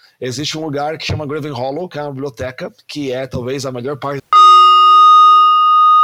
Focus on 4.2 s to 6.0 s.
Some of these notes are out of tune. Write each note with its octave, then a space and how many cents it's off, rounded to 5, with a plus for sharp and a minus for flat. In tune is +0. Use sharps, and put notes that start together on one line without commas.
D#6 -5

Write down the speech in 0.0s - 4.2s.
Existe um lugar que chama Graven Hollow, que é uma biblioteca, que é talvez a melhor parte